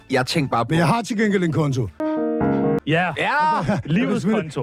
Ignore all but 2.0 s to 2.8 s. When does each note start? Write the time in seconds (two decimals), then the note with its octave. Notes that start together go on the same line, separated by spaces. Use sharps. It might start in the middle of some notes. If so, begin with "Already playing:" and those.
Already playing: D#4
2.17 A#3
2.40 C#2
2.63 D#3